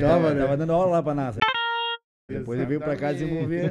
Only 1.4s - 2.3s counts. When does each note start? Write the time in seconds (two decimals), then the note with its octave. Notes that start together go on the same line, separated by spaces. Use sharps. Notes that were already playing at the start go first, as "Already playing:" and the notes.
1.42 A4
1.48 C5
1.54 A#4